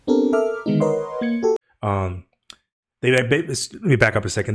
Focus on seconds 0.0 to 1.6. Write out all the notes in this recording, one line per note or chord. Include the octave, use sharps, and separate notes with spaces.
B3 C4 D4 G4 A4 A#4
A4 A#4 E5 D6 F6
D3 D#3 G#3 B3 D#4
A#4 B4 C#5 D#5 F#5 C6
A#3 G#6 C#7
F#4 G4 A4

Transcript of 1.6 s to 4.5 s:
Um, they, let me back up a second.